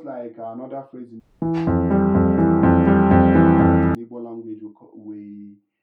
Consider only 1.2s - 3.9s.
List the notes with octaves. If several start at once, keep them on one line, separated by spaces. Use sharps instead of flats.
E3
F2
G3
F2
E3
F2
G3
F2
E3
F2